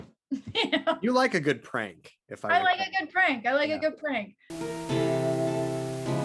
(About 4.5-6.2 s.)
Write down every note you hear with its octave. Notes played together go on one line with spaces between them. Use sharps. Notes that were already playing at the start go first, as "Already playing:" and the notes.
Already playing: E3
A#4
C3 E3 A3 A4
A4
C#3 F3 G#3 B3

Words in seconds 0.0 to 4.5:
you know? You like a good prank, if I I like a good prank. I like Yeah. a good prank.